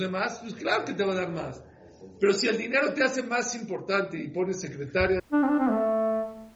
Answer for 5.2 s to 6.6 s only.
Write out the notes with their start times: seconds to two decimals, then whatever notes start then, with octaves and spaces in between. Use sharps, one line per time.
5.33 D4
5.43 C4
5.48 D4
5.59 C4
5.69 A3